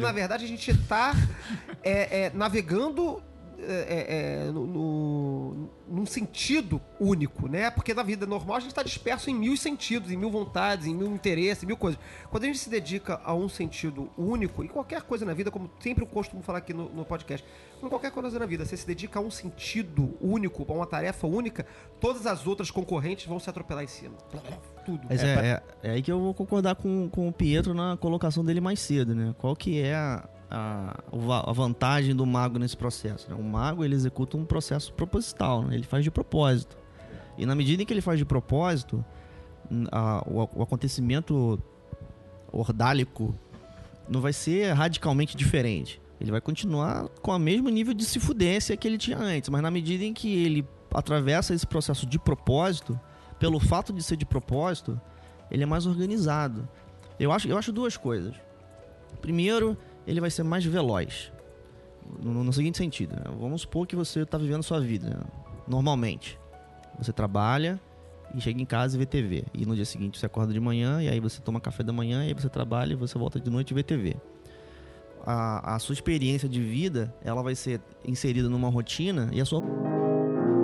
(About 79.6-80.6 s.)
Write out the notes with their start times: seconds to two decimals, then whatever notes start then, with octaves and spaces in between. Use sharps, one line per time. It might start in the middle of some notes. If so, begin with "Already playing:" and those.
Already playing: C3 D#3 G#3
79.85 C3 D#3 C4 G#4 D#5
80.35 A#2 F3 C4 F4